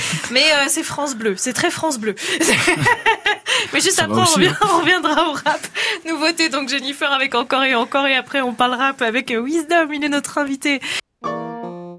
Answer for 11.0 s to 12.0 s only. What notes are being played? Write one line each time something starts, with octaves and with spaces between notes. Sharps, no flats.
E3 A#3 D5 C#6 D6
F3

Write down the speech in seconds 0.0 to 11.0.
mais euh, c'est France Bleu, c'est très France Bleu. mais juste Ça après, on, aussi, revient- hein. on reviendra au rap. Nouveauté, donc Jennifer avec encore et encore. Et après, on parle rap avec euh, Wisdom. Il est notre invité,